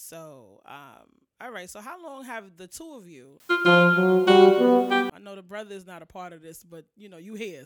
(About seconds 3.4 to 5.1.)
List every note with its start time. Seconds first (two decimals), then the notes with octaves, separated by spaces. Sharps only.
3.50 F4
3.65 F3 F4
3.96 F#3
4.27 G3 F#4
4.59 B3
4.91 G4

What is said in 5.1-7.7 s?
I know the brother is not a part of this, but you know you here.